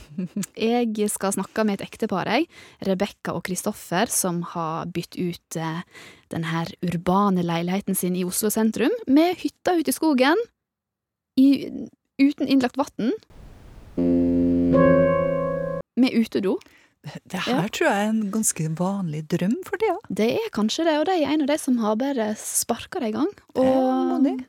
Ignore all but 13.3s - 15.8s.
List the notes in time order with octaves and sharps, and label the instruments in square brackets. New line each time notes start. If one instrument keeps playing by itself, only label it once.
[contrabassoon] F2
[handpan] E3 C5 C#5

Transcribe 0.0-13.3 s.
Jeg skal snakke med et ektepar, jeg. Rebekka og Kristoffer, som har bytt ut eh, denne urbane leiligheten sin i Oslo sentrum med hytta ute i skogen. I, uten innlagt vann,